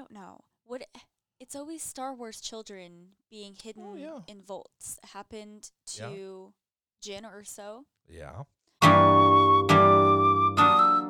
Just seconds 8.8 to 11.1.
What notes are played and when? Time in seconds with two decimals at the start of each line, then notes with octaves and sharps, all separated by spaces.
8.82 G2 E3 G3 A#3 C#6
9.69 G2 E3 G3 A#3 D6
10.57 F#3 A#3 D4 F4 D#6
10.79 E6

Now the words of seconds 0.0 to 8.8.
don't know. What it's always Star Wars children being hidden Oh, yeah. in vaults. Happened to Jyn Erso. Yeah.